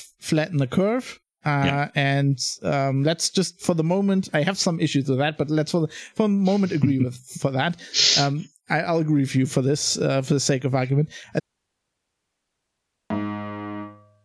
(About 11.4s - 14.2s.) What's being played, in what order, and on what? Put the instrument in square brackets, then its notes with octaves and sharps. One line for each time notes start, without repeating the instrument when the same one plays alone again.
[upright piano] G#2